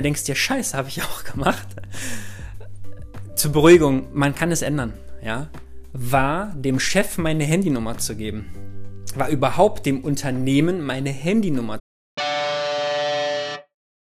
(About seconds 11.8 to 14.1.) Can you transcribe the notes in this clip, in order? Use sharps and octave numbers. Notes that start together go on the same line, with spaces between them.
D5 F#5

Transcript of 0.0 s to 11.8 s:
du denkst dir, scheiße, habe ich auch gemacht. Zur Beruhigung, man kann es ändern, ja. War dem Chef meine Handynummer zu geben. War überhaupt dem Unternehmen meine Handynummer